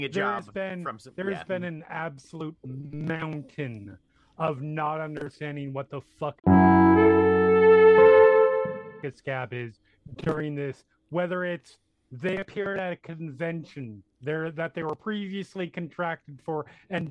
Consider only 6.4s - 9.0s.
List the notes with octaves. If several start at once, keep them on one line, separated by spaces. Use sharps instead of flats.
F#2 E4
A4
C5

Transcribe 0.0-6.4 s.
a there job has been from some. there yeah. has been an absolute mountain of not understanding what the fuck